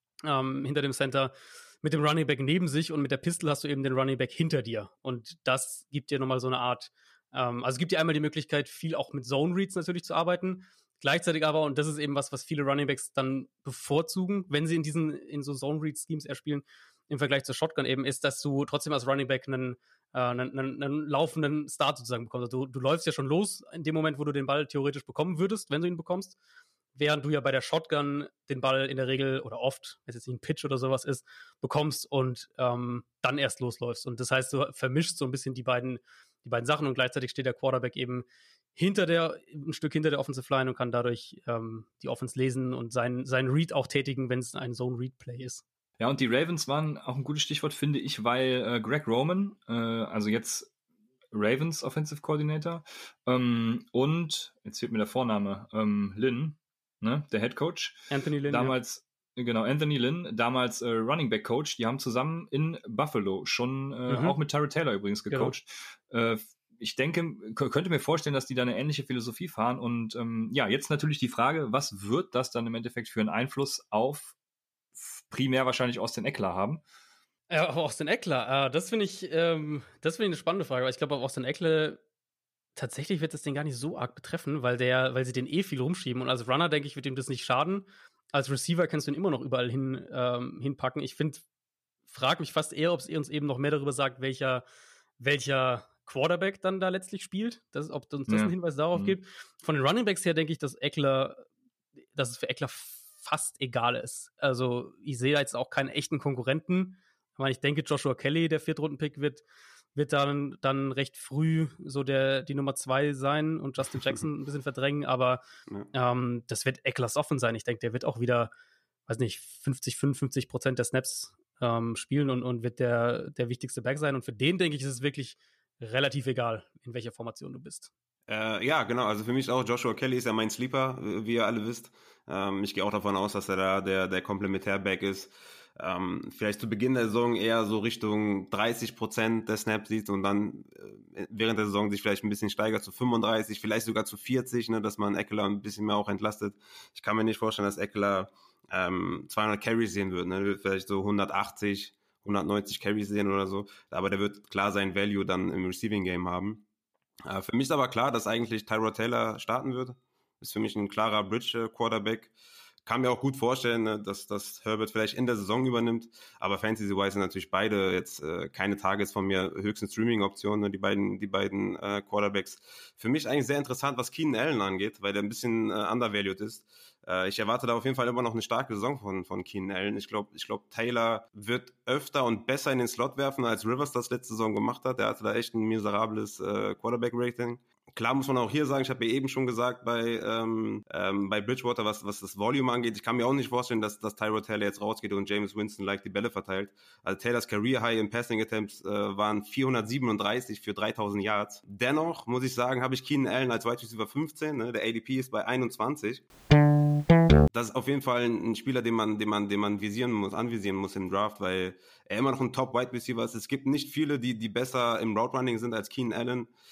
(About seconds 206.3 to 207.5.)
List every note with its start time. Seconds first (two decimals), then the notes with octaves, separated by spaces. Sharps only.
206.51 D3
207.10 E3
207.30 D2